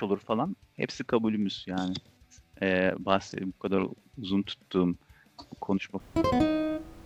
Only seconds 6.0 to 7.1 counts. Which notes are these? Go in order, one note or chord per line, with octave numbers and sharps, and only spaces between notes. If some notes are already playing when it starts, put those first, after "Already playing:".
E4
C5
B3
D#4